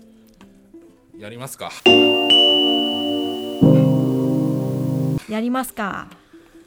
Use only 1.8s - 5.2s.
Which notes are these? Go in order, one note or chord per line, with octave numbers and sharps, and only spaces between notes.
A#3 D4 F#4 F7
F#7
C3 D#3 G3 C4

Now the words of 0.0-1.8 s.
うやりますか。